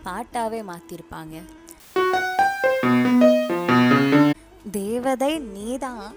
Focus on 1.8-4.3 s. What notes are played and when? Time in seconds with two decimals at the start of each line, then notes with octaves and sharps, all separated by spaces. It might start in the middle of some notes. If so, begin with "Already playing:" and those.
1.96 F#4
2.13 F#5
2.39 G5
2.64 C5
2.83 B2
3.05 B3
3.21 D#5
3.49 F3
3.68 B2
3.91 C#3
4.12 D3